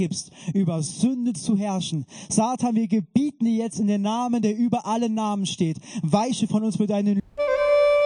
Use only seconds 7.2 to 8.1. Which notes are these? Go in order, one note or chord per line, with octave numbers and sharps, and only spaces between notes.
D5
C5
D5